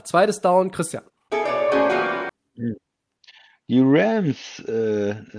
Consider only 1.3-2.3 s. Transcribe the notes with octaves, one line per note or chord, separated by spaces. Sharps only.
B3 E4 G#4 A4
B2 C#5 D5
A3 A#3 C#4 F#4 G#4 C5
E3 G3 A#3 B3 F4 F#4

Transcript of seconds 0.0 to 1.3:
Zweites Down, Christian.